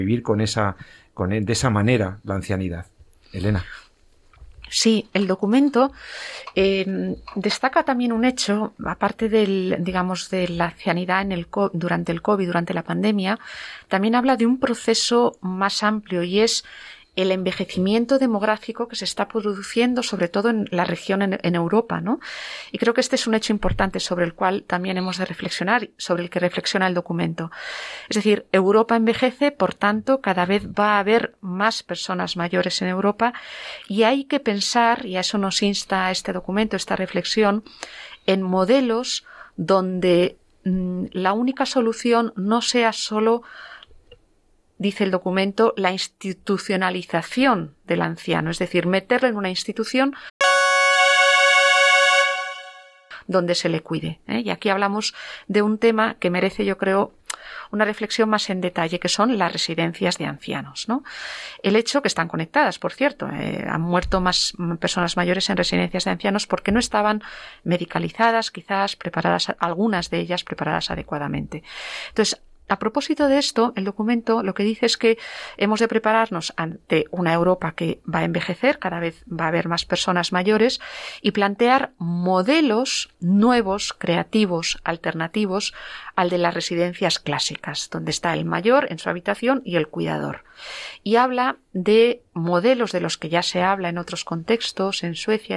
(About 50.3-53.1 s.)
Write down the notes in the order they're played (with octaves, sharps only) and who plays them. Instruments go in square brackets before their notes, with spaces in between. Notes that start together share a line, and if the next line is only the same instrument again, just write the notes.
[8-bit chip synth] C#5 F#5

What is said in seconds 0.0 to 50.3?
vivir con esa, con, de esa manera la ancianidad. Elena. Sí, el documento em, destaca también un hecho, aparte del, digamos, de la ancianidad en el, durante el COVID, durante la pandemia, también habla de un proceso más amplio y es el envejecimiento demográfico que se está produciendo, sobre todo en la región en, Europa, ¿no? Y creo que este es un hecho importante sobre el cual también hemos de reflexionar, sobre el que reflexiona el documento. Es decir, Europa envejece, por tanto, cada vez va a haber más personas mayores en Europa y hay que pensar, y a eso nos insta este documento, esta reflexión, en modelos donde mm, la única solución no sea solo dice el documento, la institucionalización del anciano, es decir, meterlo en una institución